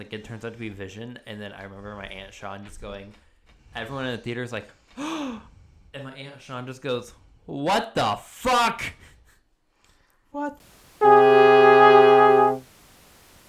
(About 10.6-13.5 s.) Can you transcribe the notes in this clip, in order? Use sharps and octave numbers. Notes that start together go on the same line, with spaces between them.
C3 G4 G#4